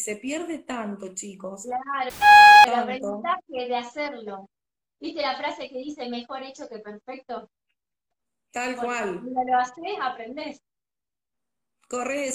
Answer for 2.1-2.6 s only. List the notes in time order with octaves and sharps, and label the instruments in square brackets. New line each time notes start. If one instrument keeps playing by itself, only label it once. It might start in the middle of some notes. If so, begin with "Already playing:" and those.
[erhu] G#5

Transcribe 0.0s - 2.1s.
se pierde tanto, chicos. Claro,